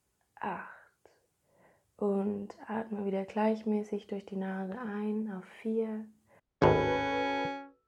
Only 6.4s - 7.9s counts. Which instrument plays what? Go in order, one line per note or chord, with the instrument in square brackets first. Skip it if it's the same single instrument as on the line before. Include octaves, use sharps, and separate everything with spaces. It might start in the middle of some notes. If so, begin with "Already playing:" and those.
[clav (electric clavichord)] G#1 D#2 A2 [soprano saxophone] C#4 [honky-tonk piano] F#4 A4 B4